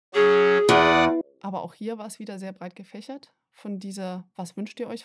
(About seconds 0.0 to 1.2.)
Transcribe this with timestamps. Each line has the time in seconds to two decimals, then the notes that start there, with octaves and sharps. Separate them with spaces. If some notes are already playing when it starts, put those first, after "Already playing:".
0.15 F#3 C#4 G#4
0.69 E2 D5 F#5 D#6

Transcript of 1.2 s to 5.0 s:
aber auch hier war es wieder sehr breit gefächert von dieser Was wünscht ihr euch